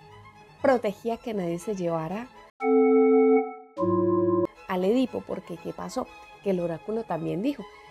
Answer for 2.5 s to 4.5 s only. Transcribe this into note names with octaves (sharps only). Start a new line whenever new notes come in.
C4 A4 F#5
G#2 F#3 E4 F4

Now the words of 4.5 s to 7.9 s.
al Edipo, porque ¿qué pasó? Que el oráculo también dijo